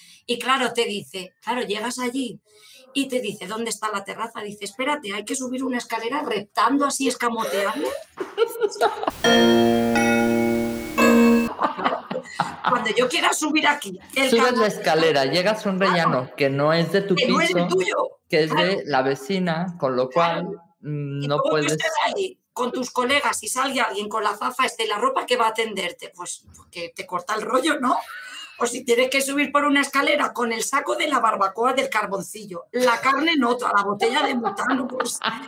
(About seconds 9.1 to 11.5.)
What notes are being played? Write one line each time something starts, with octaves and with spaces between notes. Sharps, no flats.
A#2 F3 A#3 F5
D#4 C#7
A#3 D#4 C5 C#5 G#6 E7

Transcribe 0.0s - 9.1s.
Y claro, te dice, claro, llegas allí y te dice, ¿dónde está la terraza? Dice, espérate, hay que subir una escalera reptando así, escamoteando.